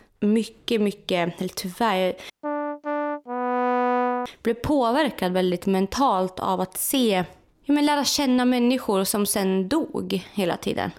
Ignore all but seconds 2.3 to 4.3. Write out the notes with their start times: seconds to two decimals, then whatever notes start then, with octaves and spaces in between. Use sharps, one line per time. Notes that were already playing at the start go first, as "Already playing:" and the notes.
2.44 D4
2.86 D4
3.28 B3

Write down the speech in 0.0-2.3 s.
mycket, mycket, eller tyvärr,